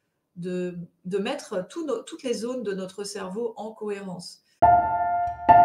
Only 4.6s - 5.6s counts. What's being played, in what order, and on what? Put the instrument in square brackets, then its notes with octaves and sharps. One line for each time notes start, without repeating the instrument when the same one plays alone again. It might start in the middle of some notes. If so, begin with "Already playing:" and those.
[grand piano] F5 A5
F5 A5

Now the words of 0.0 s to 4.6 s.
de, mettre toutes les zones de notre cerveau en cohérence.